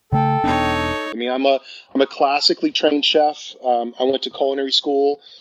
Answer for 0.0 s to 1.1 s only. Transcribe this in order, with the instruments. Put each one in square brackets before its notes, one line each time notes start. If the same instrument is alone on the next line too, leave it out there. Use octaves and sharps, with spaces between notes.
[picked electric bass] C#3 A3 [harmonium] A4 [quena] G5
[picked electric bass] E1 B3 D4 [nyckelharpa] D#4 C#5